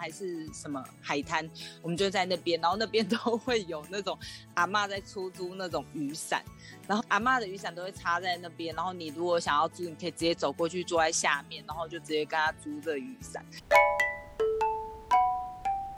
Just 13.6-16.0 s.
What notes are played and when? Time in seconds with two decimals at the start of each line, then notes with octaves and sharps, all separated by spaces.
13.71 D5 E5 G#5 B5 C#7
14.00 B6
14.40 A4
14.61 A5
15.11 F#5 B5
15.65 G5